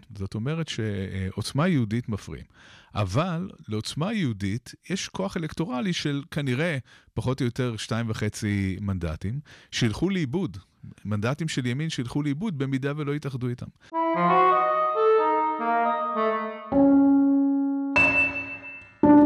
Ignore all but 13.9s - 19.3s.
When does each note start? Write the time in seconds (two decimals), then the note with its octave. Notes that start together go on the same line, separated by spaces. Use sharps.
13.93 E4
14.15 F3
14.29 F#4
14.51 D#5
14.96 A4
15.19 D#4
15.60 A#3
15.85 D#5
16.16 A3
16.72 C#4
17.96 E7
19.03 D4